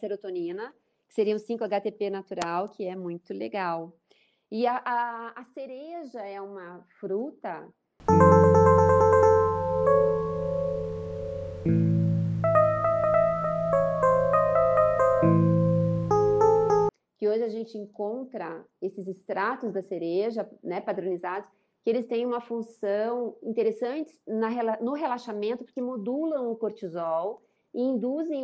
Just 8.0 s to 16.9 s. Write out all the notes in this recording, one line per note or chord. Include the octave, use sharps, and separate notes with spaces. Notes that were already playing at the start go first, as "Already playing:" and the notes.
F#2 E3 A4
C5
A4
C5
A4
C5
A4
C5
A4
C5
A4
C#5
A2 E3
E5
D#5
E5
D#5
E5
D#5
C#5
C5
D#5
E5
D#5
C5
A2 E3
G#4
A4
G#4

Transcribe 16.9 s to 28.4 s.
que hoje a gente encontra esses extratos da cereja, né, padronizados, que eles têm uma função interessante na, no relaxamento, porque modulam o cortisol e induzem